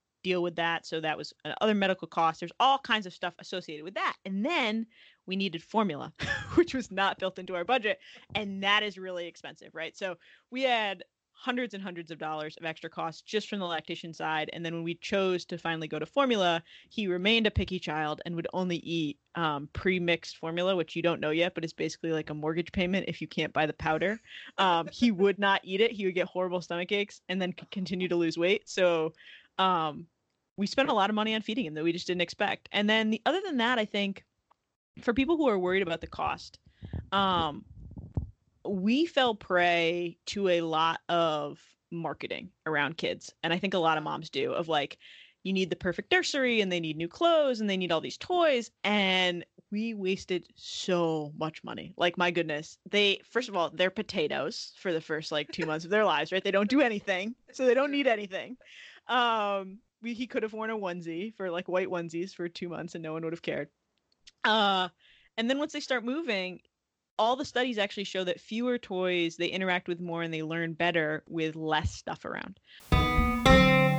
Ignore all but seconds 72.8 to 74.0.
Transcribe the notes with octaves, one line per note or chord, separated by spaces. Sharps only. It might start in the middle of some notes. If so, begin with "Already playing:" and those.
D#3 B3
A#3
D3 F#3 C4